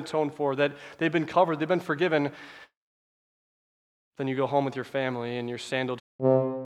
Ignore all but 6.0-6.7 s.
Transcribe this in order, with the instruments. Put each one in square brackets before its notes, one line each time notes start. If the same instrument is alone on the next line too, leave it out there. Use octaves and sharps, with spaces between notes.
[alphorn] C3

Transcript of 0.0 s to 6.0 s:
atoned for, that they've been covered, they've been forgiven. Then you go home with your family, and your sandaled